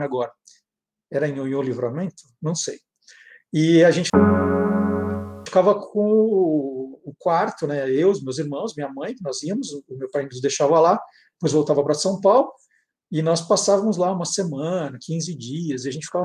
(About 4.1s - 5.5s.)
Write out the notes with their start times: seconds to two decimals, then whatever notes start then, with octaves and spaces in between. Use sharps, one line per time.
4.13 F#2 G#3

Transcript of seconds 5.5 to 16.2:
ficava com o, o quarto, né? Eu, os meus irmãos, minha mãe, nós íamos, o meu pai nos deixava lá, depois voltava para São Paulo, e nós passávamos lá uma semana, 15 dias, e a gente ficava